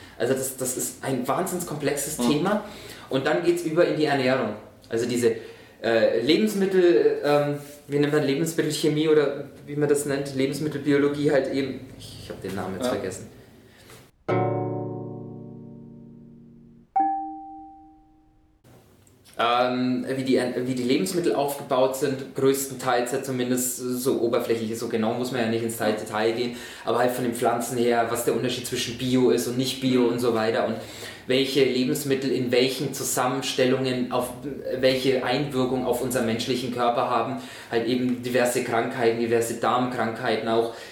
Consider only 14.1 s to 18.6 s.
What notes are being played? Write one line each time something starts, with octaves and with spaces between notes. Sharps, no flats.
A#2 D3 F#3
D#4 G5